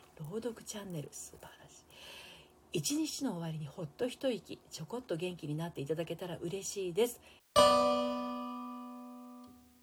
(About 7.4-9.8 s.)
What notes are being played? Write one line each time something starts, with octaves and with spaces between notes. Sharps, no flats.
B3 D5